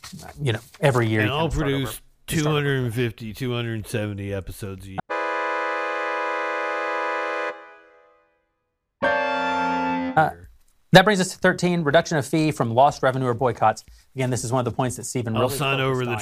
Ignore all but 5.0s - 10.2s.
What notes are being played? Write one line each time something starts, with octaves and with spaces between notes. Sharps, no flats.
E4 G#4 B4 C5 D5
C4 A#4 C#5 D5 F5 A5 G6